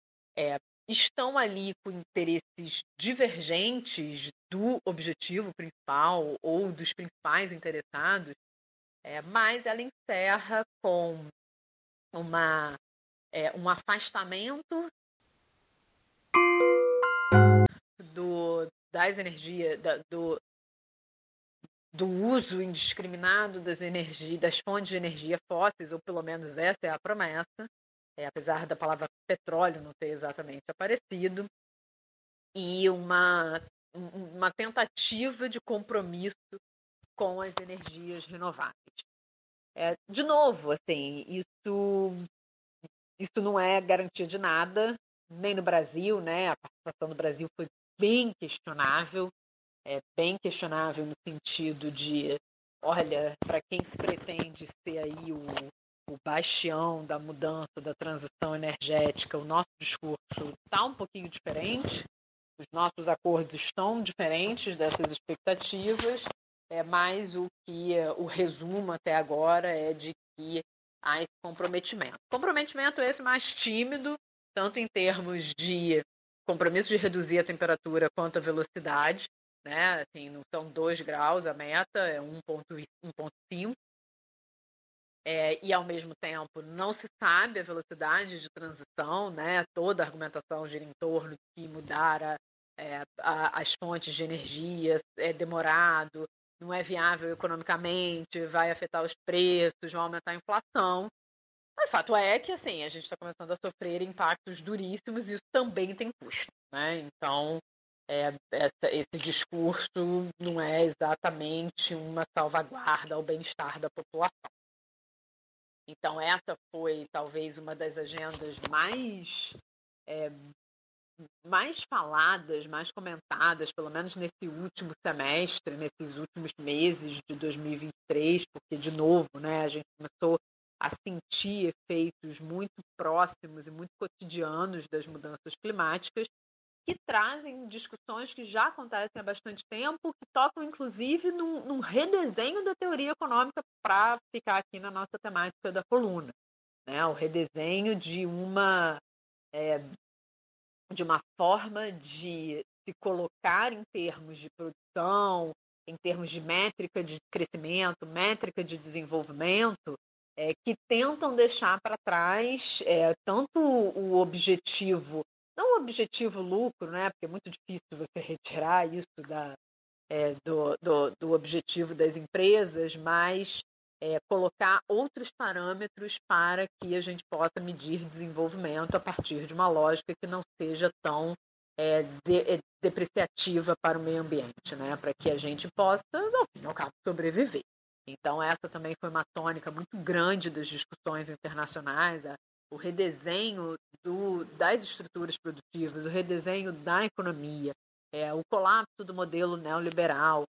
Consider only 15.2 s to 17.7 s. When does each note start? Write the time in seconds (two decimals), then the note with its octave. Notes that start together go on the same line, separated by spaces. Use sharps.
16.34 F4 C6 D6 D#6 C7
16.60 B4
17.03 C6 F6
17.32 G#2 F#4 F#5 C6